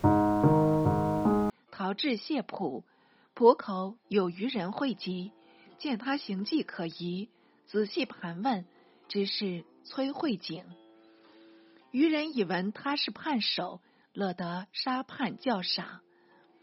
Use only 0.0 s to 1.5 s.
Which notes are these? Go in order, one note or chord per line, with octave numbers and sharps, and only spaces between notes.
G#2
D#3
G#2
G#3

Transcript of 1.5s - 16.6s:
逃至谢浦，浦口有渔人汇集，见他行迹可疑。仔细盘问，只是崔慧景。渔人以闻他是叛首，乐得杀叛叫赏。